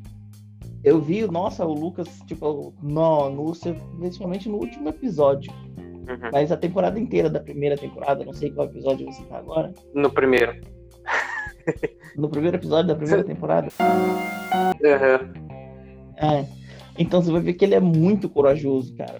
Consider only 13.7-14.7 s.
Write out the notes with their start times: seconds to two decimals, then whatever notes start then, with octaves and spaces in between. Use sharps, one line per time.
13.79 G#2 F#3 F5
14.52 F#3 F#5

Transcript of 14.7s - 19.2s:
Uhum. É. Então você vai ver que ele é muito corajoso, cara.